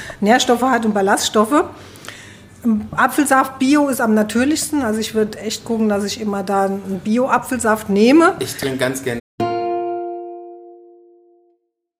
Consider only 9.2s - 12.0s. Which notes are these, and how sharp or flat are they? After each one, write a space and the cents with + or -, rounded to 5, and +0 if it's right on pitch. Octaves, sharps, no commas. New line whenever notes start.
F4 +0 A#4 -15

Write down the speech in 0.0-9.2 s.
Nährstoffe hat und Ballaststoffe. Apfelsaft Bio ist am natürlichsten. Also ich würde echt gucken, dass ich immer da einen Bio-Apfelsaft nehme. Ich trinke ganz gerne